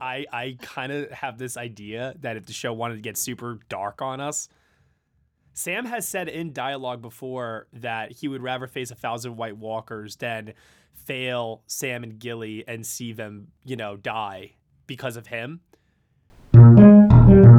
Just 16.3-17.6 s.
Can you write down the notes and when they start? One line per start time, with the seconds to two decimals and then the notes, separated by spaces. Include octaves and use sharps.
16.54 A#2
16.77 G#3
17.10 D#1
17.27 G3
17.43 A#2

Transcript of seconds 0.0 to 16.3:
I, I kind of have this idea that if the show wanted to get super dark on us, Sam has said in dialogue before that he would rather face a thousand White Walkers than fail Sam and Gilly and see them, you know, die because of him.